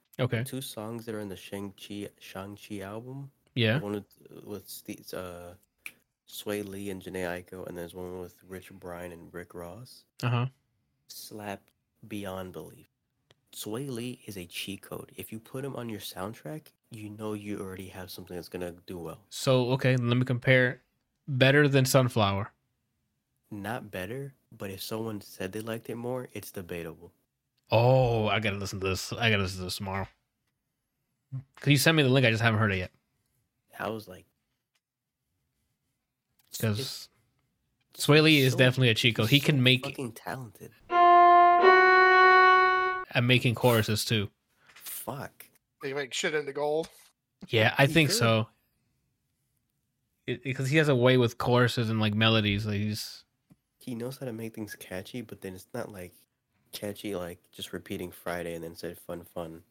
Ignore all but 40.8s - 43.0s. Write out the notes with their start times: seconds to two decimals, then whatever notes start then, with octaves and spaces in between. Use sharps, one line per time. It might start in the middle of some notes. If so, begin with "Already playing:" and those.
40.90 F4
41.60 F#4